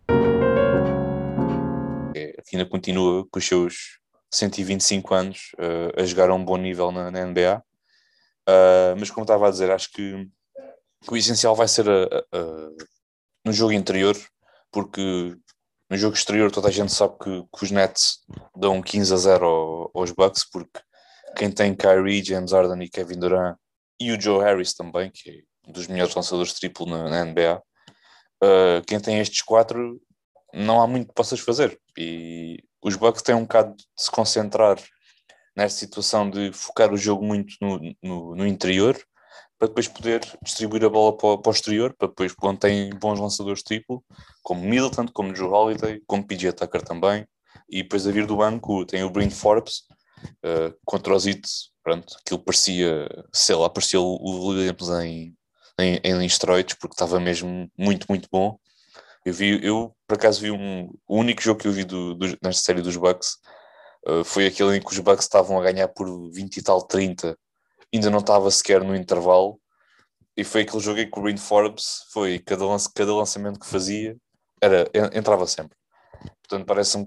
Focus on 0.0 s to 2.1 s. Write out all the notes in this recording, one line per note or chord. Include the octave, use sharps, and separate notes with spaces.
F1 D#2 C#3 F#3 A#4
A#4
C5
C#5
C#2 C#3 F#3
D#2 C#3 F3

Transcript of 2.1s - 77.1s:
é, que ainda continua com os seus 125 anos uh, a jogar a um bom nível na, na NBA. Uh, ah, mas como estava a dizer, acho que, que o essencial vai ser a, a, a, no jogo interior, porque no jogo exterior toda a gente sabe que, que os Nets dão 15 a 0 aos Bucks, porque quem tem Kyrie, James Harden e Kevin Durant e o Joe Harris também, que é um dos melhores lançadores triplo na, na NBA, uh, quem tem estes quatro não há muito que possas fazer. E os Bucks têm um bocado de se concentrar nesta situação de focar o jogo muito no, no, no interior para depois poder distribuir a bola para, para o exterior, para depois, quando tem bons lançadores triplo, como Middleton, como Joe Holiday, como PJ Tucker também, e depois a vir do banco tem o Bryn Forbes, uh, contra os Heat, pronto, aquilo parecia, sei lá, parecia o Williams em, em, em porque estava mesmo muito, muito bom. Eu vi, eu por acaso vi um, o único jogo que eu vi do, do, nesta série dos Bucks uh, foi aquele em que os Bucks estavam a ganhar por 20 e tal, 30, ainda não estava sequer no intervalo, e foi aquele jogo em que o Green Forbes foi cada, lance, cada lançamento que fazia era, entrava sempre. Portanto, parece-me